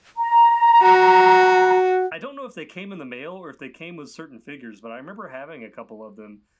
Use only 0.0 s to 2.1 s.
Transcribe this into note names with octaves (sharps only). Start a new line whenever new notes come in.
A#5
F#4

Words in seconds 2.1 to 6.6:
I don't know if they came in the mail or if they came with certain figures, but I remember having a couple of them,